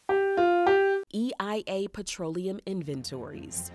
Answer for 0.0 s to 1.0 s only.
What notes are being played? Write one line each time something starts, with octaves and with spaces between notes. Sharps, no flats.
G4
F4
G4